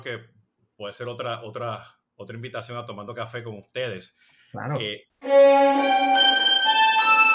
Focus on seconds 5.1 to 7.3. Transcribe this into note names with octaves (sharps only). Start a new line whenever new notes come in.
C#4
G5
G6
A5
E6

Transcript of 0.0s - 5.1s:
que puede ser otra, otra, otra invitación a tomando café con ustedes. Claro. Eh,